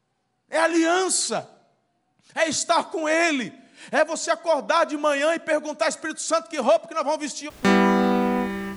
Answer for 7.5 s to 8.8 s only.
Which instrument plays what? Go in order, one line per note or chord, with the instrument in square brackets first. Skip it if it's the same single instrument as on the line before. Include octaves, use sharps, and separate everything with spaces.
[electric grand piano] G3 E4 [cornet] B3